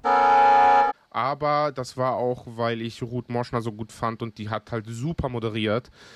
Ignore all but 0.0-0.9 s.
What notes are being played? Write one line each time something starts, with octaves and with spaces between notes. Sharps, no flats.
B3 C#4 A4 A#4